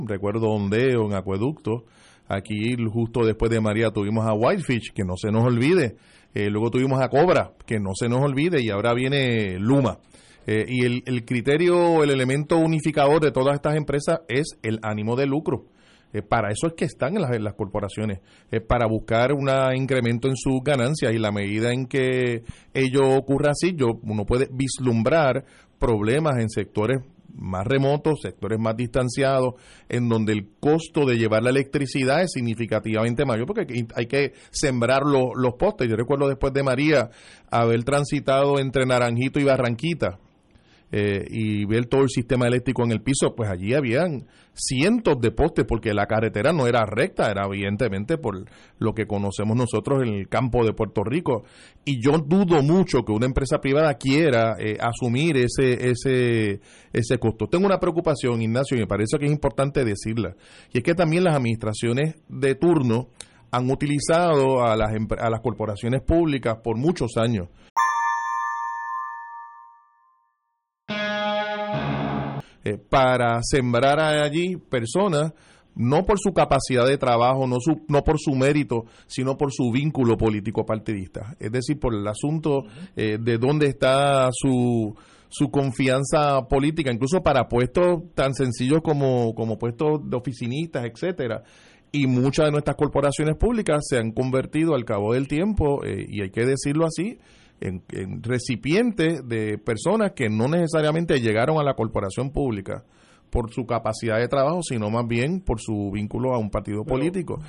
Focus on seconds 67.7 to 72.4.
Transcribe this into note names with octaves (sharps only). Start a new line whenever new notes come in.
A#5 C6 D6 A6
G#3
D2 C#3